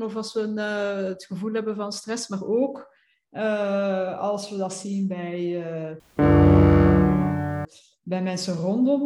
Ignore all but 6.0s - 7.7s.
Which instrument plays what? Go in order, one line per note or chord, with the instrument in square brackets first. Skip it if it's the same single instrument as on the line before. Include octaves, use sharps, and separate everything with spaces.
[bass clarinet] C#2 [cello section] F#2 [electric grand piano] D3